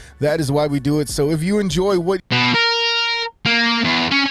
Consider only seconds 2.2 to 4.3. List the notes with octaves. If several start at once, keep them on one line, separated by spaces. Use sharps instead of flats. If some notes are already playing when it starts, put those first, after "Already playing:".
B2
A#4
A#3
E2
C#4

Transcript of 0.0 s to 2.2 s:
that is why we do it. So if you enjoy what